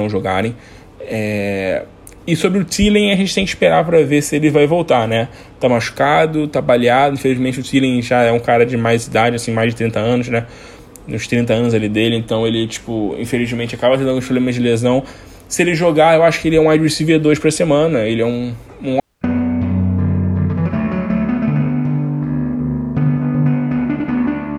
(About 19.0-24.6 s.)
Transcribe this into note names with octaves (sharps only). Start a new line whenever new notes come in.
F#2 B3
F#2
D3
D3
D3
E3
F#3
D2 A3
F#3
D2 A3
B3
A3
D3
B3
D3
D2
D2
D3 B3
B3
D3
B3
D2 B3
D4
D4
D2 B3
D4